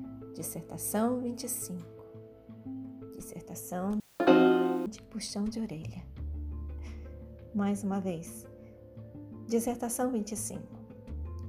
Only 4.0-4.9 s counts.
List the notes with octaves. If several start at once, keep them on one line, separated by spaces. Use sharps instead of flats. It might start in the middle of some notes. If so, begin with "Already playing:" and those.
F4
F3 C4 D#4 F#4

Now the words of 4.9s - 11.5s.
de puxão de orelha. Mais uma vez. Dissertação 25.